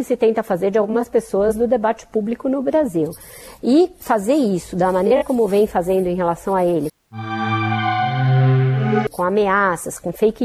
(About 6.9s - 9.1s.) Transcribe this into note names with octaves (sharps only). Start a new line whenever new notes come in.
A2 G5 D6
F#5 C6
C3
A3 G#4 F#5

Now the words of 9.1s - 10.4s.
com ameaças, com fake